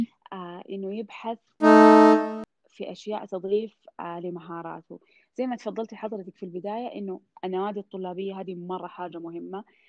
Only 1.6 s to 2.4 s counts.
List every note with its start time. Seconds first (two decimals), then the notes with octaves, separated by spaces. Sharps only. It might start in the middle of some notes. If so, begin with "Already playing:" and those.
1.61 A3 D#4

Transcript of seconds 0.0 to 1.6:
آه إنه يبحث